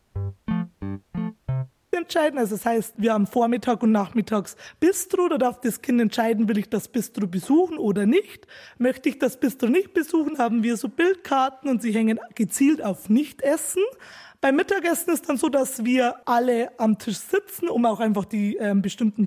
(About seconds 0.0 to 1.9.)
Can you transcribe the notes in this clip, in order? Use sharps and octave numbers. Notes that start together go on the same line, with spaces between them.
G2
F3 A3
G2
F3 A3
C3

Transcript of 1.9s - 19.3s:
entscheiden. Also das heißt, wir haben Vormittag und Nachmittags Bistro. Da darf das Kind entscheiden, will ich das Bistro besuchen oder nicht. Möchte ich das Bistro nicht besuchen, haben wir so Bildkarten und sie hängen gezielt auf Nicht-Essen. Beim Mittagessen ist dann so, dass wir alle am Tisch sitzen, um auch einfach die äh, bestimmten